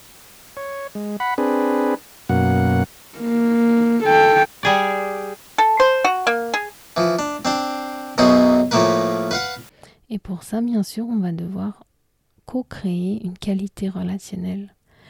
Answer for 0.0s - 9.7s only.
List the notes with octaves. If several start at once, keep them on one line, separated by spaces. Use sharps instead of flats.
C#5
G#3
F#5 B5
C4 D4 G#4 B4
F#2 B2 A#3 F#5
A#3
A4 G5
G3 G#4 D5
A4
C5
F#4
A#3
G#4
E3 F3
D4
C4 D4 C5
B1 F#2 B2 F#4 G#4 C5
A2 F3 A3 A#3 A#4 B4
B4 F5 F#5